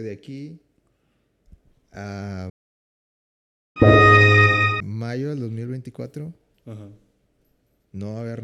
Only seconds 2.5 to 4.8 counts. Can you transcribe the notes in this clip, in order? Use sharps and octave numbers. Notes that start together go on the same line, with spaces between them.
G#2 D#6 A#6